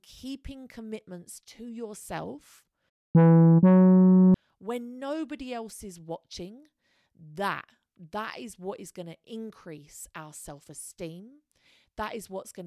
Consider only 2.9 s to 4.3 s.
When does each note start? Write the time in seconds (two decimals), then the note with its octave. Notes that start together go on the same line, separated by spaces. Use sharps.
3.15 E3
3.63 F#3